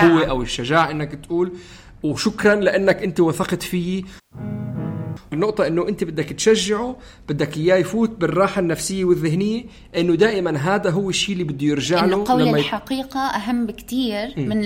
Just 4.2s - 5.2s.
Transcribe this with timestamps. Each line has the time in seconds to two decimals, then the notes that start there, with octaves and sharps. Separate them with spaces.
4.32 G1 B2 D#3 G#3
4.74 G#2 B2 D#3 E3 F#3 G#3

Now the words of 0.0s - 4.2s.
القوة أو الشجاعة إنك تقول وشكرا لأنك أنت وثقت فيي.